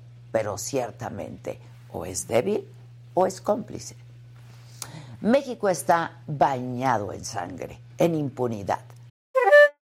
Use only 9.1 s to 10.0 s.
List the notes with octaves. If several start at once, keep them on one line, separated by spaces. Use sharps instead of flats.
C5
B4
G4
D5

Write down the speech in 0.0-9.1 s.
pero ciertamente o es débil o es cómplice. México está bañado en sangre, en impunidad.